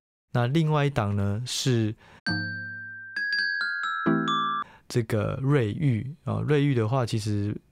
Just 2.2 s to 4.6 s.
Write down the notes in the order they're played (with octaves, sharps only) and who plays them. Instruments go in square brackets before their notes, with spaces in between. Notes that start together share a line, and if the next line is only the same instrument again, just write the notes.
[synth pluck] G#2 F3 A#3 [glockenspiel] G6
[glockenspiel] G#6
G#6
G6
F6
E6
[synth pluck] E3 A3 C4 E4 G4
[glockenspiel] D6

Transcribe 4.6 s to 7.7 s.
这个瑞昱。啊，瑞昱的话其实